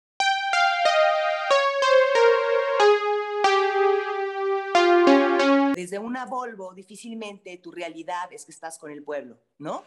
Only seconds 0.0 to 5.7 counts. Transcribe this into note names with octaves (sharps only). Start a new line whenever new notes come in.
G5
F5
D#5
C#5
C5
A#4
G#4
G4
F4
C#4
C#4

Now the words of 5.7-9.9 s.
desde una Volvo difícilmente tu realidad es que estás con el pueblo, ¿no?